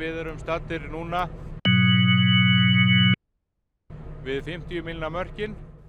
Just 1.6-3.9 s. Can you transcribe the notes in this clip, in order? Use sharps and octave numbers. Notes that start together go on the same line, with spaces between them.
G#2 B2 F#3